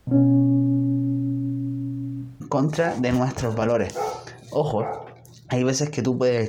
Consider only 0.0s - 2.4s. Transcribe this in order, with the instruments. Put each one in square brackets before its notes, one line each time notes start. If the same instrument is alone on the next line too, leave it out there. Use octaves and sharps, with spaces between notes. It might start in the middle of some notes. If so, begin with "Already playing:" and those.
[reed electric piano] B2 C#4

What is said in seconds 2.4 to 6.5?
contra de nuestros valores. Ojo, hay veces que tú puedes